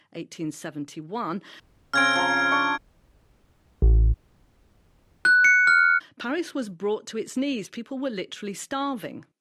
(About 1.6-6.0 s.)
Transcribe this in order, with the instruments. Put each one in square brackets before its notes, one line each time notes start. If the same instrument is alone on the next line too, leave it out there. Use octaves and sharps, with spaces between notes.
[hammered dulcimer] C#3 C4 [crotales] F6 G#6 D7
[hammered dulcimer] F3 A#5
D4 C#6
[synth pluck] A1
[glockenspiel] F#6
C#7
F6